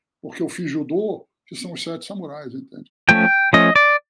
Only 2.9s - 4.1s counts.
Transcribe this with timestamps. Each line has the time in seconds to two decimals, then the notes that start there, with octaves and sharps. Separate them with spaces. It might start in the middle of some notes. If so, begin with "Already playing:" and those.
3.09 F3 A3 C#4 G5
3.53 F3 A3 C#4 D#5
3.76 D5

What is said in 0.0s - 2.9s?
porque eu fiz judô, que são os Sete Samurais, entende?